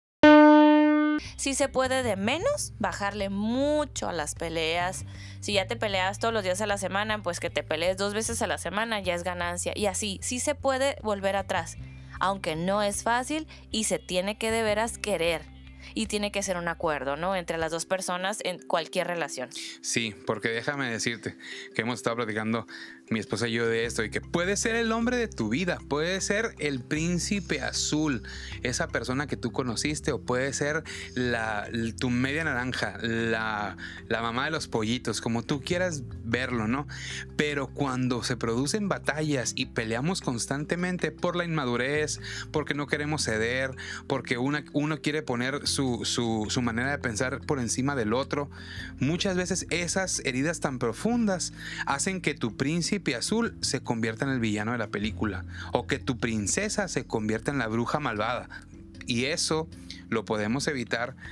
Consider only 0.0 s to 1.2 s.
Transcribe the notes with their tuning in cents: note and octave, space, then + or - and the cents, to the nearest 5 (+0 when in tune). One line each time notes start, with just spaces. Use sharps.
D4 +40